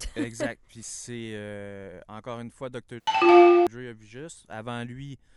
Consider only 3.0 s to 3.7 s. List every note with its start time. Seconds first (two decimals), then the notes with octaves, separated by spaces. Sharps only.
3.07 A5
3.14 G5
3.22 F4
3.29 F5